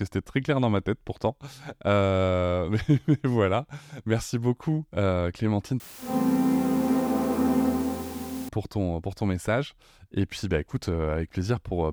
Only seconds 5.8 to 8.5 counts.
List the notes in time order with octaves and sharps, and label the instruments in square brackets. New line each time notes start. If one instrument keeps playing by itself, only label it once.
[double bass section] E2 G3 A3 B3 C4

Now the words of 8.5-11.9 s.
pour ton, pour ton message. Et puis, bah, écoute, avec plaisir pour,